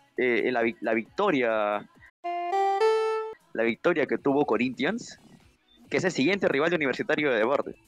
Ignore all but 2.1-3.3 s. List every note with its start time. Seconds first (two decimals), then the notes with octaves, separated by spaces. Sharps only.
2.24 F4
2.52 G4
2.80 A4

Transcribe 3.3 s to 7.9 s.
la victoria que tuvo Corinthians, que es el siguiente rival de Universitario de Deportes.